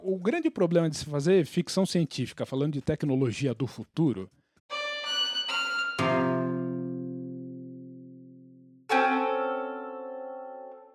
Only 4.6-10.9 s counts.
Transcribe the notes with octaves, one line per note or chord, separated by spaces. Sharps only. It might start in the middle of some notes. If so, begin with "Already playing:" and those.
D5
F#6
F6
C3 F3 F5 A#5
C4 C#4 F#4 A4